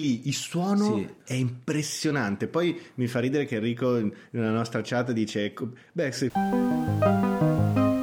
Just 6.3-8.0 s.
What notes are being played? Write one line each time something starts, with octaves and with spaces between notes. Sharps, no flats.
G3 G5
B3
D#3
G#2
D#5
G3 F5
B3
D#3
G#2
C4 D#5